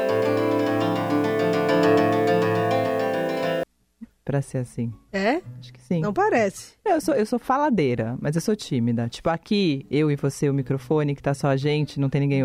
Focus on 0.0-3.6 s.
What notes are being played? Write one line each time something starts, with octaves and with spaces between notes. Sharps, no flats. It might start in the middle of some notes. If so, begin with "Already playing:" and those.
Already playing: G3 A3 C4 E4
A2
A2 D4
C4 E4
G3
E4
A2
F3 F4
D3
D3
A3
F3
D3
F3 E4
A2
A2
A3
F3
A2
E3
C4
A2
G3
E3
C4
E4
E3 F4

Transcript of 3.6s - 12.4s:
Pra ser assim. É? Acho que sim. Não parece. Eu sou, eu sou faladeira, mas eu sou tímida. Tipo, aqui, eu e você, o microfone, que tá só a gente, não tem ninguém